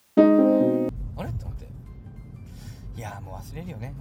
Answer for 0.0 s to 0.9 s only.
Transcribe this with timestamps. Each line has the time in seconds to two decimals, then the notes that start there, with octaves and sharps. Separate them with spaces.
0.17 G#3 D#4
0.38 C4
0.60 B2